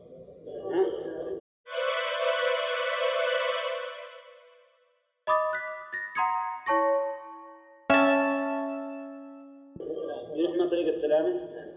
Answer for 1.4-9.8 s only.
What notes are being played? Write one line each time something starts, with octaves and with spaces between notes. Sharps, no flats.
B4 C5 D5 E5 C#6 F#6
D#5 B5 D6 D#6 A6
F#6 B6
A6 A#6
F#5 A#5 C6 D#6 G#6 C#7
E4 C#5 A5 C#6 A#6
C#4 E5 A5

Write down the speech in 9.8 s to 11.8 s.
يروح من طريق السلامة؟